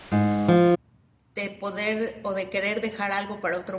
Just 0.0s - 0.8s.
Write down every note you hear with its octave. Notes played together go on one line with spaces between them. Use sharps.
G#2
F3